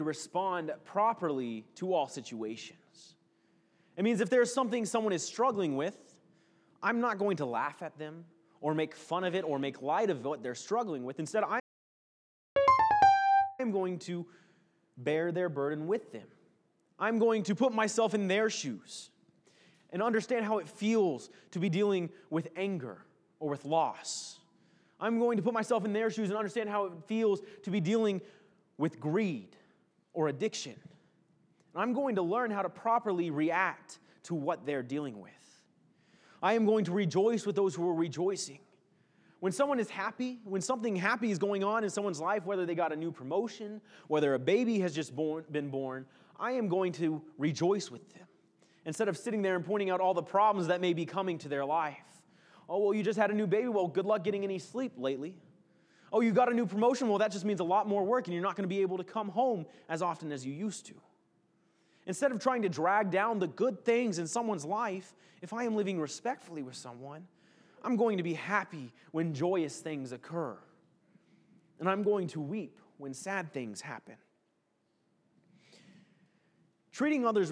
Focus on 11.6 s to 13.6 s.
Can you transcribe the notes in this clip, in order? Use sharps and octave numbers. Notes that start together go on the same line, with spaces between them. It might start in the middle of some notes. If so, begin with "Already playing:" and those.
C#5
C6
A5
G#5
G5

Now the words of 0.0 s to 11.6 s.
respond properly to all situations. It means if there's something someone is struggling with, I'm not going to laugh at them or make fun of it or make light of what they're struggling with. Instead, I